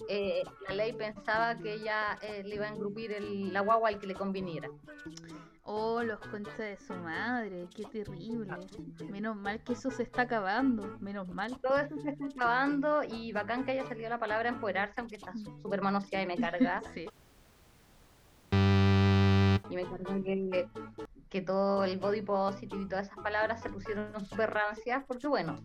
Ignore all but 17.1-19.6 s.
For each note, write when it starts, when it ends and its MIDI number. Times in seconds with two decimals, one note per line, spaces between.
18.52 19.56 43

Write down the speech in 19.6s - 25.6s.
Y me carga que, que todo el body positive y todas esas palabras se pusieron súper rancias porque, bueno,